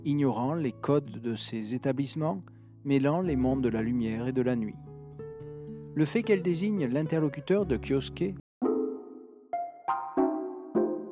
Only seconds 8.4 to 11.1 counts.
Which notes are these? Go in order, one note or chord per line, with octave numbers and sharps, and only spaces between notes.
B3 C4 D#4 F4 G#4 A4
F5
G5 A#5 C6 D#6 F6
C#4 D#4 F#4 E5 G5 A5
A3 D#4 F4 G4 C5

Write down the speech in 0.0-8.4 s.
ignorant les codes de ces établissements, mêlant les mondes de la lumière et de la nuit. Le fait qu'elle désigne l'interlocuteur de Kyosuke